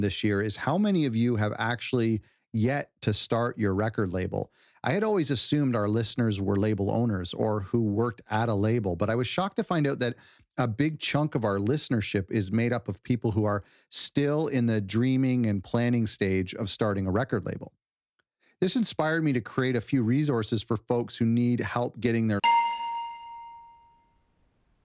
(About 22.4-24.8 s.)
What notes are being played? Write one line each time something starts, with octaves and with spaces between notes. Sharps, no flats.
A#5 C7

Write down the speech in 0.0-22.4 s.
this year is how many of you have actually yet to start your record label. I had always assumed our listeners were label owners or who worked at a label, but I was shocked to find out that a big chunk of our listenership is made up of people who are still in the dreaming and planning stage of starting a record label. This inspired me to create a few resources for folks who need help getting their